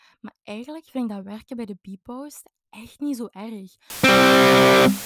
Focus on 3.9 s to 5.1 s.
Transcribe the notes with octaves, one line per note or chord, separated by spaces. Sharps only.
G3 C4